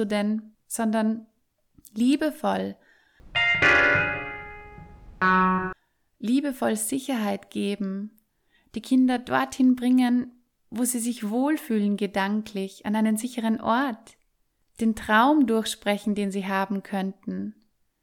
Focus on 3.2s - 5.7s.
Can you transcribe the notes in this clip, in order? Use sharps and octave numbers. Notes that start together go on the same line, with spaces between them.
D#5 F5 A#5
C#4 D4 F4 G4 G#4 B4
G#4
F#3